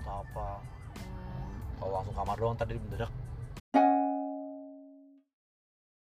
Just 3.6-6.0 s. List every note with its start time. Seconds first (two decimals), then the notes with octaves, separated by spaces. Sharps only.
3.74 C#4 D#5 F#5 G#5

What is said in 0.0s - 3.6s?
atau apa Hmm. kalau langsung kamar doang tadi mendadak